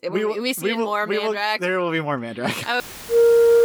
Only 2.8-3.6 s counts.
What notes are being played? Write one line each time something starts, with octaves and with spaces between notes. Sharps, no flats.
A#4